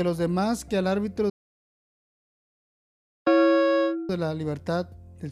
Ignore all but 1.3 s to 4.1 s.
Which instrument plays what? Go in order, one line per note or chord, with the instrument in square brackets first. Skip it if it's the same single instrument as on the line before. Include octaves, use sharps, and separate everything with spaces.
[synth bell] E4 [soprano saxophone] C#5